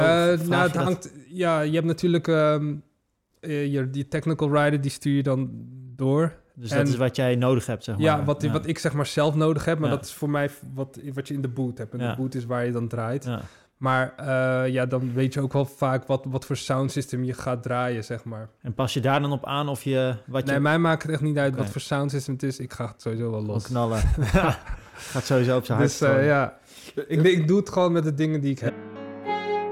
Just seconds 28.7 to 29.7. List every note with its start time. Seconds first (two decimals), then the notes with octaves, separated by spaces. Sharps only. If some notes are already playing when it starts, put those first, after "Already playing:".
Already playing: G#2 F#3 A3
28.96 C#4
29.28 F#3 G#4